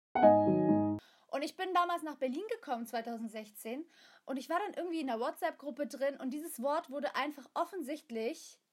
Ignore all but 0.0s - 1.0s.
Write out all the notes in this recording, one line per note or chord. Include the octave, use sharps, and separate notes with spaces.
F#5
G#2 D#5 G#5
D#3 F#3
G#2